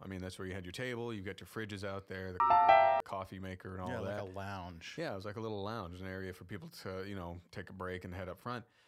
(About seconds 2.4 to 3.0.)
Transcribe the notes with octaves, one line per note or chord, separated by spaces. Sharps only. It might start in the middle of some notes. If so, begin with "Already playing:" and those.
Already playing: A#5 D6 E6
F5 A5
E5 G5